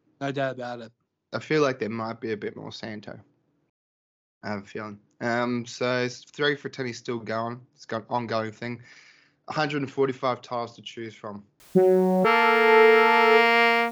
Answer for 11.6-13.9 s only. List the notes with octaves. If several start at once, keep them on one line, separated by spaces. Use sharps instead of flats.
F#3
A#3 A4